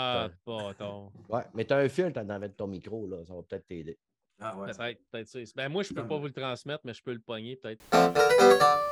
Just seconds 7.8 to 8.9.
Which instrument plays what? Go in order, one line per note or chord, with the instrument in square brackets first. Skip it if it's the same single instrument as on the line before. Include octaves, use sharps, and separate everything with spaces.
[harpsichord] D3 F3 A3 C4
D3 A#4
B4
G3 B3 C5
C#5
D3 D5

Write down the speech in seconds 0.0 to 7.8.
Ah, pas tard. Ouais, mais tu as un filtre dans ton micro, là, ça va peut-être t'aider. Ah, ouais. Peut-être, peut-être ça. Ben, moi, je peux Comme- pas vous le transmettre, mais je peux le pogner peut-être